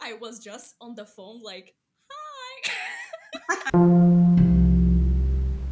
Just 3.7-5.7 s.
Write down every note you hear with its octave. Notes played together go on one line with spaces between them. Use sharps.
F3
C2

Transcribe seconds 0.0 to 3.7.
I was just on the phone like, hi.